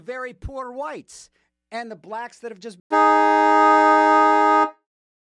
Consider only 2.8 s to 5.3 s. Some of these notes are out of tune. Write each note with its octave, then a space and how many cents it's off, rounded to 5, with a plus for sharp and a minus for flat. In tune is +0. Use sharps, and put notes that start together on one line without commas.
D#4 +0 G#4 +0